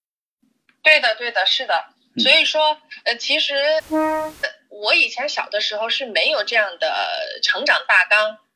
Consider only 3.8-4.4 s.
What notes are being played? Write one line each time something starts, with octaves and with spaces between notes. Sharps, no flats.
D#4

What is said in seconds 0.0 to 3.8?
对的，对的，是的。所以说，呃，其实